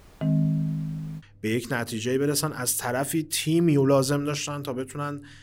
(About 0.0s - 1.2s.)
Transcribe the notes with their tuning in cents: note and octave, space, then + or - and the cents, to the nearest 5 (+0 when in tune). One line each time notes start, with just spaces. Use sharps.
D#3 +20 G#3 +0 C4 +0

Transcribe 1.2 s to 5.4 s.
به یک نتیجه برسن. از طرفی تیمی و لازم داشتن تا بتونن